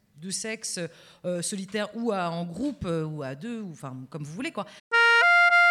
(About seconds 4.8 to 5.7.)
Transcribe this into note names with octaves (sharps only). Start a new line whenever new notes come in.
A#4
F5
F5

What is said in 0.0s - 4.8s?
de sexe euh, solitaire ou en groupe euh, ou à deux, ou, enfin comme vous voulez quoi,